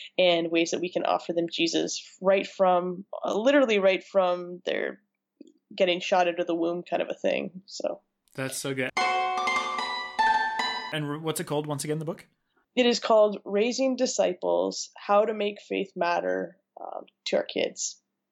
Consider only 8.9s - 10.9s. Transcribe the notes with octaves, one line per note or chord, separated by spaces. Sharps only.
F#4 C5 C6
D6
C6
D6
B5
A5
G5
A5
B5